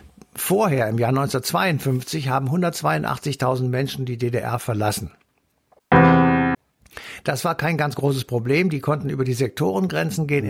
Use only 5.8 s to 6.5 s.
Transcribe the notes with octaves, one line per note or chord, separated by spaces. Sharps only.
E2 C3 E3